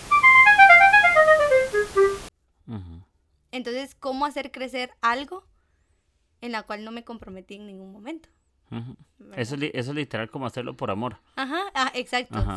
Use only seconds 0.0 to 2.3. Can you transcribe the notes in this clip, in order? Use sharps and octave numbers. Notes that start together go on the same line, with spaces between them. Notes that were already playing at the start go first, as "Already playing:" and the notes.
D6
C6
C6
G#5
G5
F5
G5
G#5
F5
D#5
D#5
D5
C5
G#4
G4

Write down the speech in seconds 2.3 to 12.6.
Ujú. Entonces, ¿cómo hacer crecer algo en la cual no me comprometí en ningún momento? Eso, es eso es literal como hacerlo por amor. Ajá, ah, exacto, Ajá.